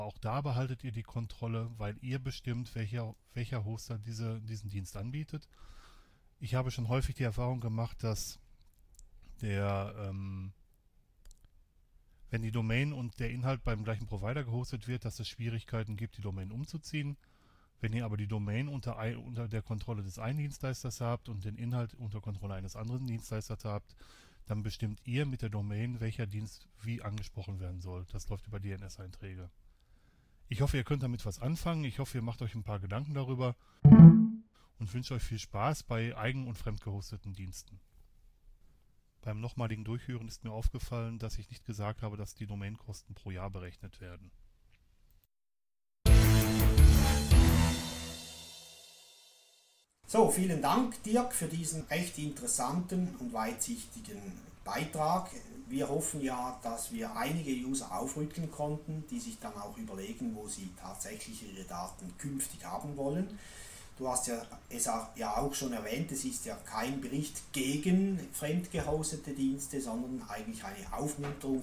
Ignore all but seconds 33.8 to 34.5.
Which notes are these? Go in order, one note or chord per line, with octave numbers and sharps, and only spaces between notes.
D3
A3
E3
A3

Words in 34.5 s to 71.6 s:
und wünsche euch viel Spaß bei eigen- und fremdgehosteten Diensten. Beim nochmaligen Durchführen ist mir aufgefallen, dass ich nicht gesagt habe, dass die Domainkosten pro Jahr berechnet werden. So, vielen Dank, Dirk, für diesen recht interessanten und weitsichtigen Beitrag. Wir hoffen ja, dass wir einige User aufrütteln konnten, die sich dann auch überlegen, wo sie tatsächlich ihre Daten künftig haben wollen. Du hast ja es ja auch schon erwähnt, es ist ja kein Bericht gegen fremdgehostete Dienste, sondern eigentlich eine Aufmunterung,